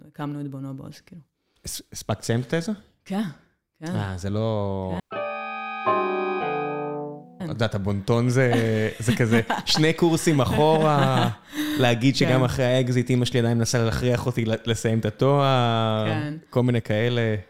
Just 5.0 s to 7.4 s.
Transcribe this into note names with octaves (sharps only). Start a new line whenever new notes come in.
A3 D5 G5 G#5 D#6
G3 G#3 C4 D4 E4 F#4 D#5 C6
D3 F3 B3 A4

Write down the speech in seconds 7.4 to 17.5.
את יודעת, הבונטון זה כזה שני קורסים אחורה, להגיד שגם כן. אחרי האקזיט, אמא שלי עדיין מנסה להכריח אותי לסיים את התואר, כן. כל מיני כאלה.